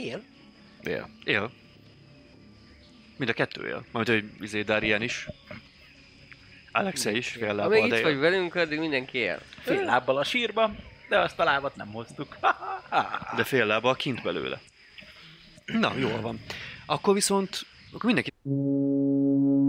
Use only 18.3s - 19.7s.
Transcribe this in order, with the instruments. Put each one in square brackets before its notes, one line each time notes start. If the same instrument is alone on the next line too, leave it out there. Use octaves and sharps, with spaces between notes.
[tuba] C#3